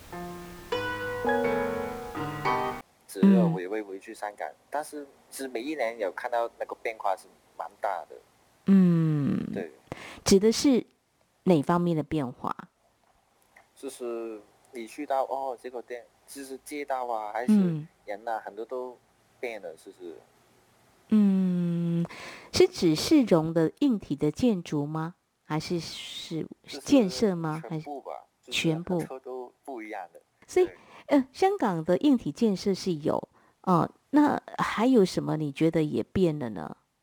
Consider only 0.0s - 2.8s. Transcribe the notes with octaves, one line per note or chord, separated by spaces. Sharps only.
F3
G#2 B4
B3 A#4 C#5 G#5 G#6
F1 A3 C#7
G#2 D3 A#4 D#6
C2 B3 G4 D#5 A5 B5 C#6 C#7